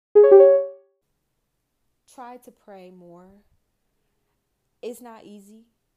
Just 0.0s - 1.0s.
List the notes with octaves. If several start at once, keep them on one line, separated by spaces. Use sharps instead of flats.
G#4
C#5
G4
C#5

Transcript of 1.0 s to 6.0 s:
try to pray more. It's not easy.